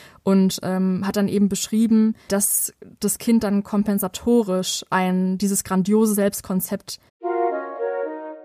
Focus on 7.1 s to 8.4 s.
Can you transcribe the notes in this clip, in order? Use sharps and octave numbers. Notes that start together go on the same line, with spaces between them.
F4 F#4 A#4 F5
C#4 D#5
D#5
F#4 A#4 C#5
D#4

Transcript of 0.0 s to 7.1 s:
Und ähm, hat dann eben beschrieben, dass das Kind dann kompensatorisch ein dieses grandiose Selbstkonzept